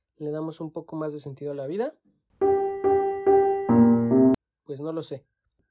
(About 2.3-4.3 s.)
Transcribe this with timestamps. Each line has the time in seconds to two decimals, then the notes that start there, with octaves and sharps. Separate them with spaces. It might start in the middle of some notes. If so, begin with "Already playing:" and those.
2.41 G4
2.84 G4
3.26 G4
3.69 A#2
4.11 C3